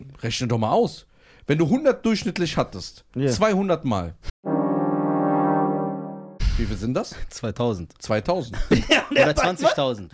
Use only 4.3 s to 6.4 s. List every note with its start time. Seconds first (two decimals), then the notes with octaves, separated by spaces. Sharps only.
4.46 D#3 F3 G3 C#4 D4